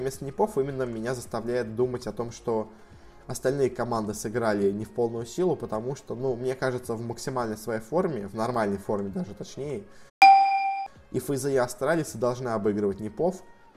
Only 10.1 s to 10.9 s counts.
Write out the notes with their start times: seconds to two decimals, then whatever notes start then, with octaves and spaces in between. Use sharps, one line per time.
10.22 G5